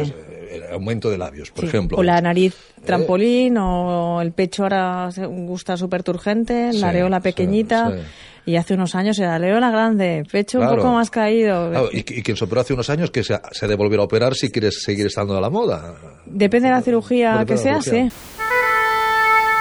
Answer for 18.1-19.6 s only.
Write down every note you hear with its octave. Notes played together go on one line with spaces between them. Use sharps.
A4
B4
A4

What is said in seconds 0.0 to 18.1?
esto es, el aumento de labios, por Sí. ejemplo. O la nariz trampolín, o el pecho ahora gusta súper turgente, Sí, la areola pequeñita. sí. Y hace unos años era areola grande, pecho Claro. un poco más caído. Claro, y, y quien se operó hace unos años que se, se de volver a operar si quieres seguir estando a la moda. Depende de la cirugía Depende que sea, cirugía.